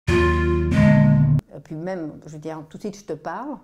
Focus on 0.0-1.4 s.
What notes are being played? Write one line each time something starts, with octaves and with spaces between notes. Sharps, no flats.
D#2 F#3 F4
D#1 D3 G#3 B3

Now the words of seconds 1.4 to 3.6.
Et puis même, je veux dire, tout de suite, je te parle.